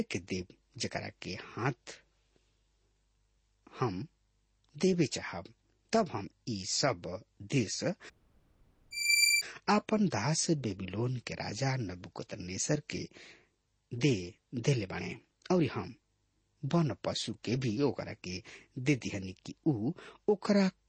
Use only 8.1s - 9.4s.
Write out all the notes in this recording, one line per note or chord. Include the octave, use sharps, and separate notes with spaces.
D7